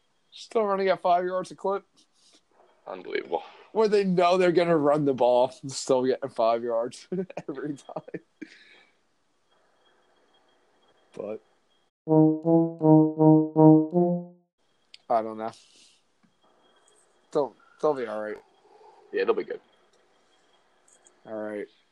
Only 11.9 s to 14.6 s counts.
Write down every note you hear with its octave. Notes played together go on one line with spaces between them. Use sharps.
D#3
E3
D#3
D#3
D#3
F3